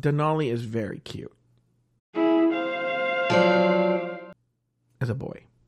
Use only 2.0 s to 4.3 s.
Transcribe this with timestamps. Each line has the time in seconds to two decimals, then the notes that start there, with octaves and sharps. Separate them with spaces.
2.15 E4 G#4
2.53 C5 F5
3.30 F3 F#3 D5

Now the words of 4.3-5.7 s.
as a boy.